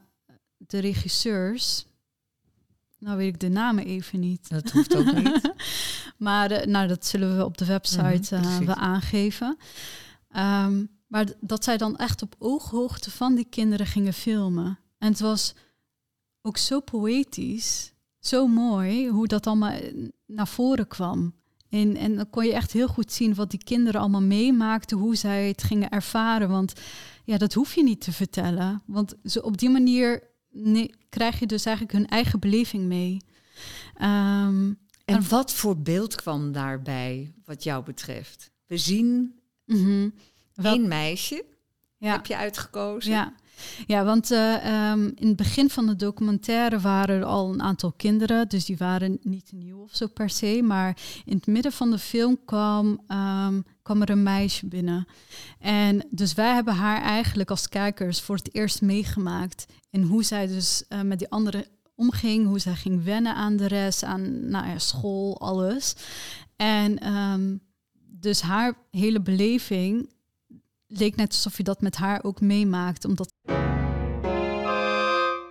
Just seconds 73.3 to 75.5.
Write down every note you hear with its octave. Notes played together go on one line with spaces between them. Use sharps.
C#2 F#2 A#2 C#3 E3 B3
F#3 G#3 F4
C5 D6 D#6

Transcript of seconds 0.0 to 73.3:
de regisseurs, nou weet ik de namen even niet. Dat hoeft ook niet. Maar eh, nou, dat zullen we op de website Mhm, eh, wel aangeven. Ehm, maar dat zij dan echt op ooghoogte van die kinderen gingen filmen. En het was ook zo poëtisch, zo mooi hoe dat allemaal eh, naar voren kwam. En, en dan kon je echt heel goed zien wat die kinderen allemaal meemaakten, hoe zij het gingen ervaren. Want ja, dat hoef je niet te vertellen. Want zo op die manier krijg je dus eigenlijk hun eigen beleving mee. Ehm, En wat voor beeld kwam daarbij, wat jou betreft? We zien één meisje, ja. heb je uitgekozen. Ja, ja want eh, ehm, in het begin van de documentaire waren er al een aantal kinderen, dus die waren niet nieuw of zo per se. Maar in het midden van de film kwam, ehm, kwam er een meisje binnen. En dus wij hebben haar eigenlijk als kijkers voor het eerst meegemaakt. En hoe zij dus eh, met die anderen omging, hoe zij ging wennen aan de rest, aan nou ja, school, alles. En ehm, dus haar hele beleving leek net alsof je dat met haar ook meemaakt, omdat